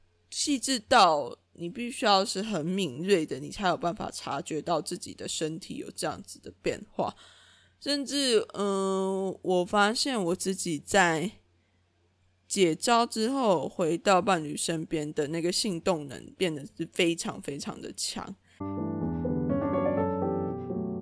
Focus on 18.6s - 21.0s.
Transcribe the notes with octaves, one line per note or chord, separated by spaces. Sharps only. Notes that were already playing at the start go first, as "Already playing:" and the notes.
Already playing: G2 D4
E3 A3
E2
D3 G3 B3
G2 C#4
D4
F#3 B3 C#5
D5
F#2 A4
E3 B3 G4
B2
F#3 A3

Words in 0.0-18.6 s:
细致到。你必须要是很敏锐的，你才有办法察觉到自己的身体有这样子的变化。甚至，嗯，我发现我自己在解招之后回到伴侣身边的那个性动能变得是非常非常的强。